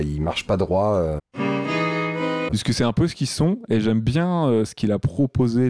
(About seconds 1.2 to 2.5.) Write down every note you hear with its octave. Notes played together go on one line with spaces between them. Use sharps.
C#3 G3 A#3
E3 D#4 G#4
C4 D#4 B4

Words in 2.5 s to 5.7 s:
Puisque c'est un peu ce qu'ils sont, et j'aime bien euh, ce qu'il a proposé